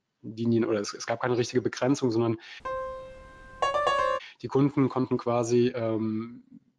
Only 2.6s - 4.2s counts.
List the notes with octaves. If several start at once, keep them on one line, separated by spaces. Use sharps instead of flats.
C5
C#5
D5
C#5
C5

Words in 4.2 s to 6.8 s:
die Kunden konnten quasi ähm,